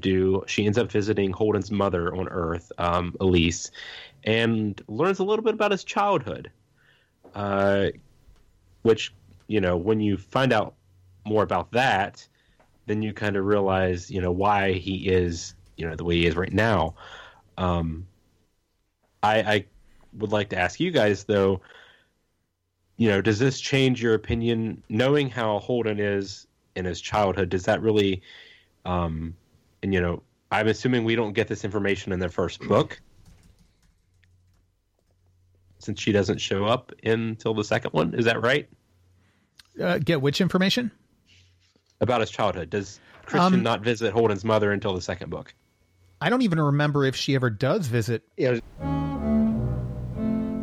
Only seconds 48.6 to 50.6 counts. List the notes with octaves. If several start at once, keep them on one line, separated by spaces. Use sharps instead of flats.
D#2 C#4
D2 A3
F#1 B1
F2 A3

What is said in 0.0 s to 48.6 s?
do she ends up visiting holden's mother on earth um elise and learns a little bit about his childhood uh which you know when you find out more about that then you kind of realize you know why he is you know the way he is right now um i i would like to ask you guys though you know, does this change your opinion? Knowing how Holden is in his childhood, does that really, um, and you know, I'm assuming we don't get this information in the first book, since she doesn't show up until the second one. Is that right? Uh, get which information? About his childhood, does Chrisjen Um, not visit Holden's mother until the second book? I don't even remember if she ever does visit Yeah, I was